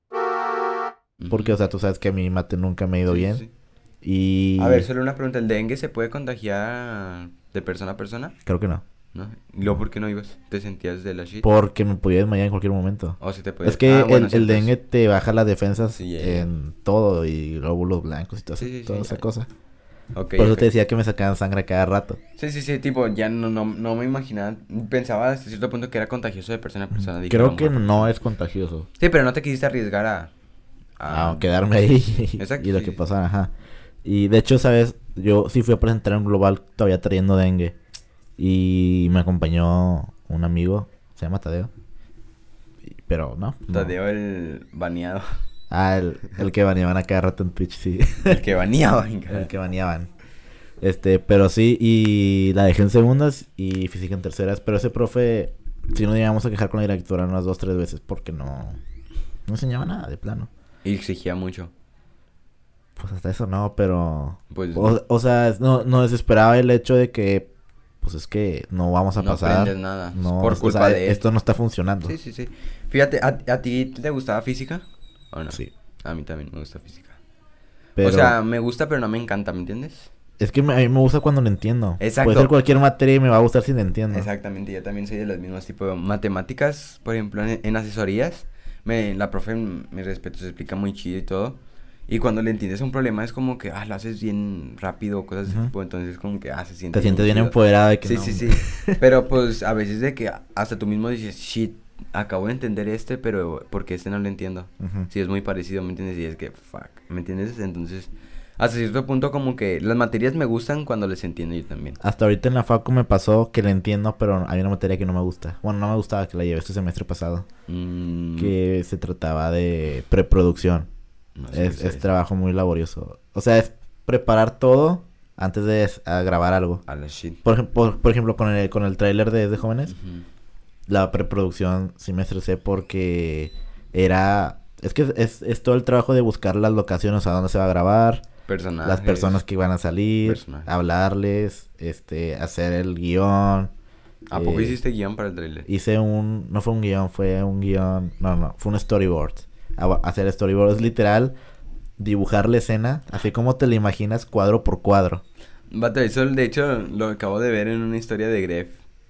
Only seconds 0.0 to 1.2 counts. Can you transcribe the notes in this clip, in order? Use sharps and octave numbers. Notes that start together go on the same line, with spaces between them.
A#3 F#4 G4 A4 A#4